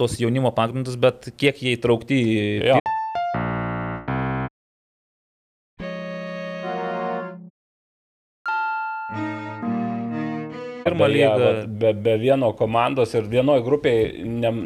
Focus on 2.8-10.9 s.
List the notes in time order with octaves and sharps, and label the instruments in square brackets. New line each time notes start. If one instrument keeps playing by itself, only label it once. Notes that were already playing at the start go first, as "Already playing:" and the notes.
[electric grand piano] A5
F5
A#1
C2
[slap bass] F3 G#3 [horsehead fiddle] C#5 D#5
[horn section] F#3 F4 [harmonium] A#3 F#4
[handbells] A5 F6
[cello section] A2 D#4
[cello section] A#2 G3 [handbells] A#3
[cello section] D#3
B3